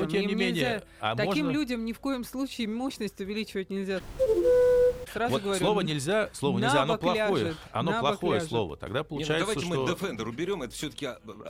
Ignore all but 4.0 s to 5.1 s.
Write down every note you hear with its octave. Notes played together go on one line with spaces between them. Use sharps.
C5
A4
F4
B4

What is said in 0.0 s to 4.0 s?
Но тем Им не менее, нельзя- а таким можно- людям ни в коем случае мощность увеличивать нельзя.